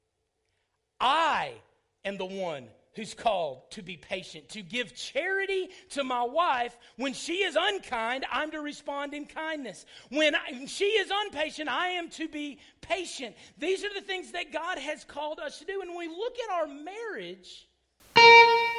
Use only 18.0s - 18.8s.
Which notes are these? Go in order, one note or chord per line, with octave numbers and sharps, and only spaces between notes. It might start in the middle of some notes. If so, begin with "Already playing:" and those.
A#4